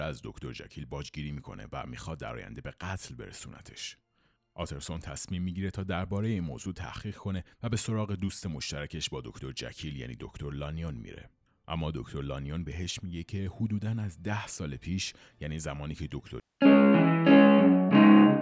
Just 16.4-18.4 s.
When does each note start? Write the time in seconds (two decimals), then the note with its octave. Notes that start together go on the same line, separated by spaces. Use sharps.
16.62 G#3 C#4
16.94 E3
17.26 G#3 C#4
17.58 F#2
17.91 C#3 G#3 D#4